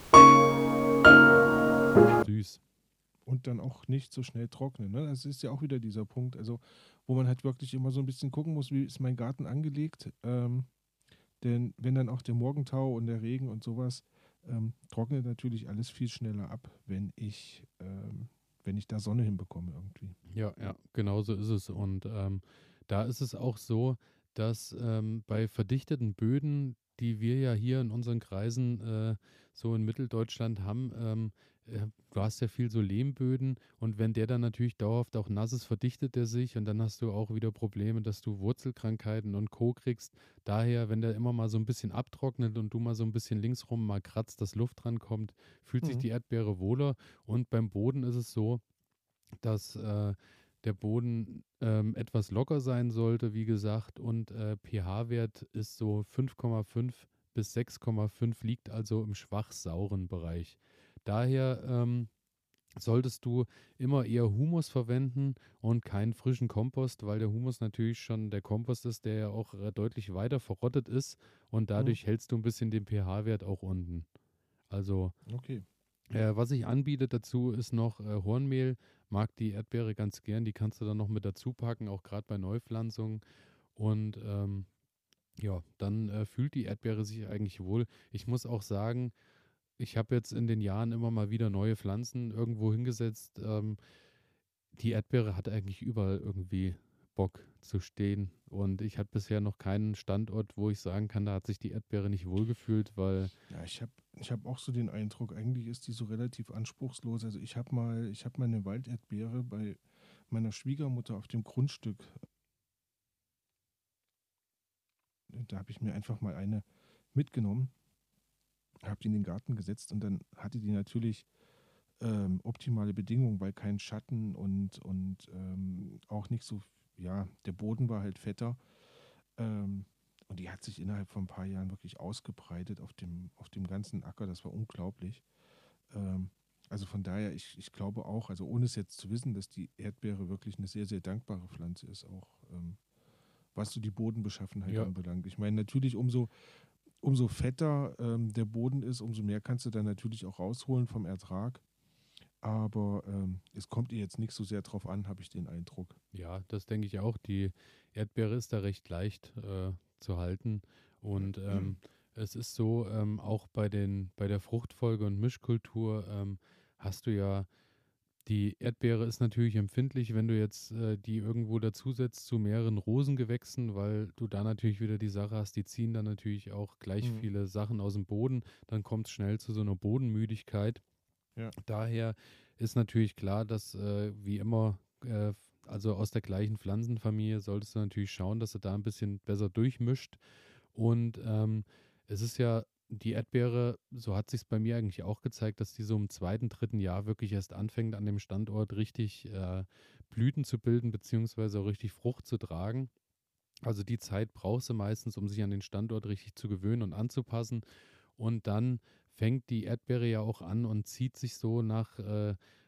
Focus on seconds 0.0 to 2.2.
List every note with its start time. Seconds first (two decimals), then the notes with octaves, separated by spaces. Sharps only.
0.13 C#3 A#3 D#4 A#4 C#6
1.04 C#3 A#3 D#4 A#4 F6
1.95 A#2 G#3 F4 G#4